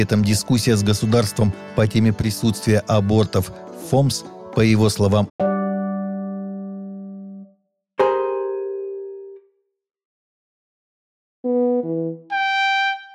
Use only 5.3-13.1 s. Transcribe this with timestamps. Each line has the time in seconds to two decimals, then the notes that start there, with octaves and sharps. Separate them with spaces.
5.40 G3 D5 F#5
8.00 G4 G#4 A#4 C5
11.45 B3
11.83 E3
12.32 G5